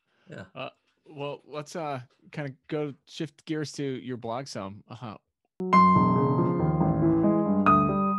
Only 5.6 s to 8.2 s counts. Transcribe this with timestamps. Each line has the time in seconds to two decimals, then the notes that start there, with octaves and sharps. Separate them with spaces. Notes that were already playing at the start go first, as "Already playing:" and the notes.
Already playing: F#3
5.73 F#2 C6
5.95 E1
6.15 C#3
6.38 F3
6.59 D#2
6.81 A1
7.02 E3
7.23 G#3
7.45 G2
7.66 D2 D#6
7.89 G3